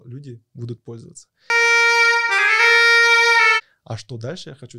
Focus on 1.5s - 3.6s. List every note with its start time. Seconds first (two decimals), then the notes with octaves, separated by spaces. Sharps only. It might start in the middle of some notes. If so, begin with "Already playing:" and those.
Already playing: A#4
2.30 G4
2.39 G#4
2.48 A4
2.59 A#4
3.39 A4